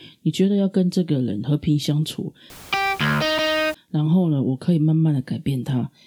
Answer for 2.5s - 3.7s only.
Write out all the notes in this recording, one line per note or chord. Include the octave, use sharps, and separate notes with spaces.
G4
D2
D#4
D#4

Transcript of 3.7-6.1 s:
然后呢，我可以慢慢的改变他。